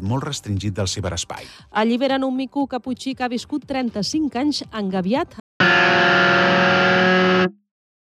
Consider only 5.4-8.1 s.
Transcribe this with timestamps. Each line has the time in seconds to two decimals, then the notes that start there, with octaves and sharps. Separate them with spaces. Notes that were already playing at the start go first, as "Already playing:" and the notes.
5.61 F#3 F4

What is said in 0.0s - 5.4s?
molt restringit del ciberespai. Alliberen un mico caputxí que ha viscut 35 anys engaviat